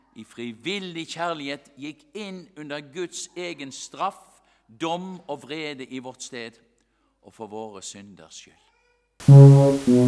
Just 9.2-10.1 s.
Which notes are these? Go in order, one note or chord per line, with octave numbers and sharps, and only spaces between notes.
C#3
B2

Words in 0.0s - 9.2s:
i frivillig kjærlighet gikk inn under Guds egen straff, dom og vrede i vårt sted og for våre synders skyld.